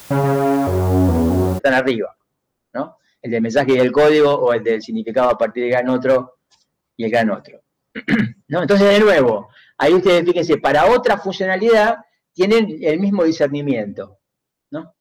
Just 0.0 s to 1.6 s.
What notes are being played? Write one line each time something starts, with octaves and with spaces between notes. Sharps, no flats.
C#3
C#3
F#2
E2
F#2